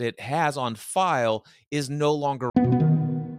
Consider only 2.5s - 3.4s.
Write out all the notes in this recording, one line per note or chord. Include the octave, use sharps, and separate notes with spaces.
B3
B2
B3
D#3